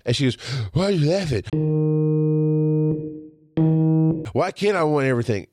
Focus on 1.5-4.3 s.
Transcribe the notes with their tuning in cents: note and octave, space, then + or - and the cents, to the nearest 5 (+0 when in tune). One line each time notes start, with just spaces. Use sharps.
D#3 -15
D#3 +40